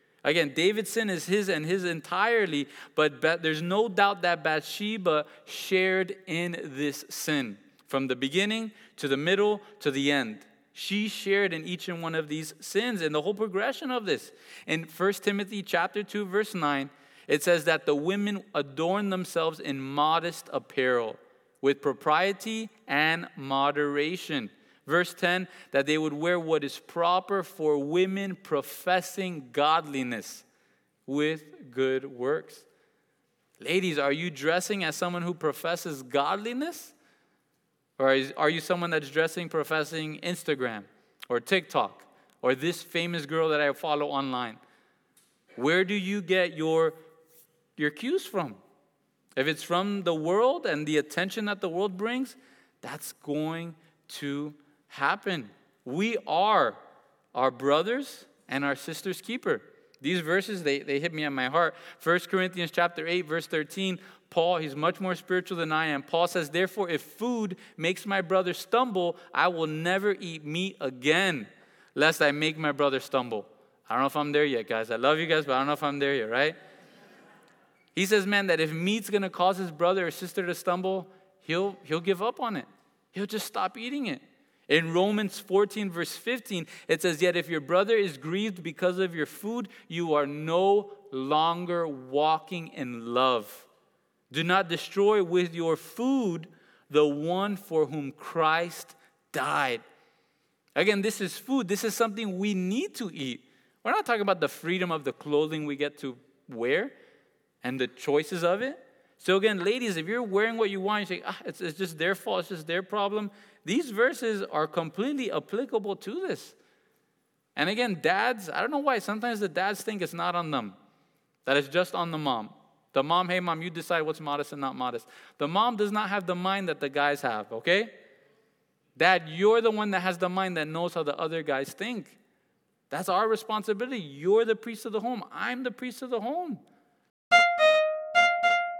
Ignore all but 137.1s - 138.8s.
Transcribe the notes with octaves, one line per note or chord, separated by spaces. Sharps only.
F5
D#5
F5
F5